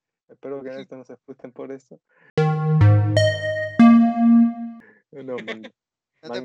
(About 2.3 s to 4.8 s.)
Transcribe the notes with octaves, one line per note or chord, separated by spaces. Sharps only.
D#3
G#2
D#5
A#3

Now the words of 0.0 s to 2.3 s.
Espero que en esto no se frustren por eso.